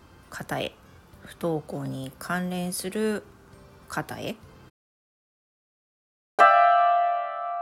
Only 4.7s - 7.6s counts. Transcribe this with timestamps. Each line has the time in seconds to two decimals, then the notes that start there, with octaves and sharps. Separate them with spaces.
6.39 D5 E5 F5 G5